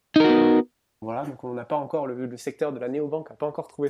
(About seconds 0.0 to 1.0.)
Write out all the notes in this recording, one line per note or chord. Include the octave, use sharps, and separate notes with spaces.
B3 D#4 F#4 A#4